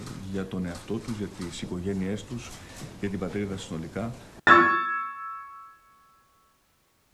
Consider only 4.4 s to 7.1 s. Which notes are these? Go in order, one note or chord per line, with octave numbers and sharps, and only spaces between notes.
C#6 E6 G#6 A6